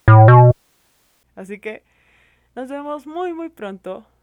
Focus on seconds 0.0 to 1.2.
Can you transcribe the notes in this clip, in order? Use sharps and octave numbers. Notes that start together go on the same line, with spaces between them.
A2
B2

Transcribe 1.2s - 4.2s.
Así que nos vemos muy, muy pronto,